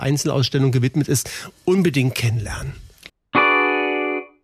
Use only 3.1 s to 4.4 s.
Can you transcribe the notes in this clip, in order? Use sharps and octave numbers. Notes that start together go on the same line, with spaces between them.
D4 F#4 G#4 B4 D5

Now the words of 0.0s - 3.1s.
Einzelausstellung gewidmet ist, unbedingt kennenlernen?